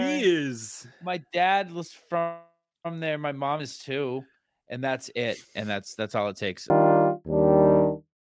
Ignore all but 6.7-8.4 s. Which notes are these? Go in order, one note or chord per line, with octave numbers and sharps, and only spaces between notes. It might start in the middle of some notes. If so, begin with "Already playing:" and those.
Already playing: D#3 G3 D4 F4
D#2 D#3 G3 D4